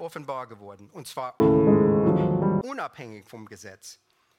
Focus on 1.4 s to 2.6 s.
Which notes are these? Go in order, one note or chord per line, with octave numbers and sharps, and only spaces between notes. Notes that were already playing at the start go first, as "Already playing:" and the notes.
Already playing: D#2 A2 C#3 E3 A3
G#2 G#3
D#2 D3 F3 F#3
G3